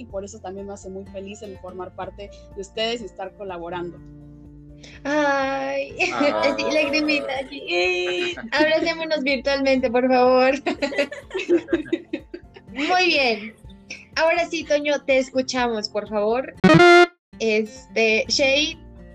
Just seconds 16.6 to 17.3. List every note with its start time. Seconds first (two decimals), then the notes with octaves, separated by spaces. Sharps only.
16.64 F#3
16.69 D#4
16.74 E3
16.79 F4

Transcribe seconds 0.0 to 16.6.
por eso también me hace muy feliz el formar parte de ustedes y estar colaborando. Ay, ah. lagrimita aquí. Abracémonos virtualmente, por favor. Muy bien. Ahora sí, Toño, te escuchamos, por favor.